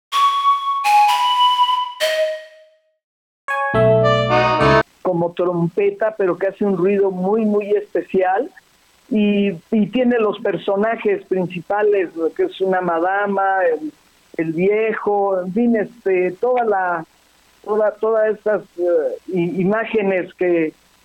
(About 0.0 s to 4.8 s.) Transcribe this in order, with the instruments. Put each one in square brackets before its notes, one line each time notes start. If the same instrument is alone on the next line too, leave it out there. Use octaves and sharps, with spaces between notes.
[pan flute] C#6
G#5
B5
D#5
[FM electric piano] C#5 G#5
B1 A3 E5
[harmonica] D5
D#4 F#4
[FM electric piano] C#2 D5 [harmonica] A3 D#4 E4